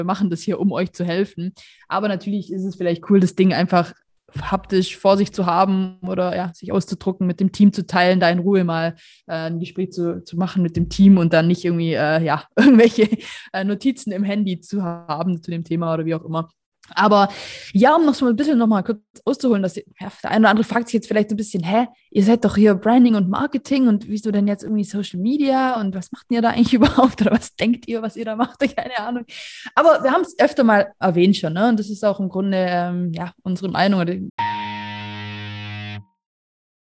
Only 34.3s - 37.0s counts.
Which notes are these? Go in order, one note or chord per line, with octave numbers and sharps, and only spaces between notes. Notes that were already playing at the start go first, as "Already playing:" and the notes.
G#2 A#5